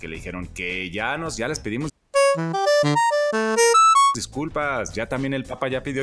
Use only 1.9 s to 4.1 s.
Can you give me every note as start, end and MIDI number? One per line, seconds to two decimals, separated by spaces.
2.15 2.32 73
2.37 2.51 52
2.53 2.65 67
2.66 2.83 74
2.83 2.94 50
2.96 3.09 82
3.11 3.31 74
3.33 3.53 57
3.57 3.70 70
3.74 3.91 88
3.95 4.09 85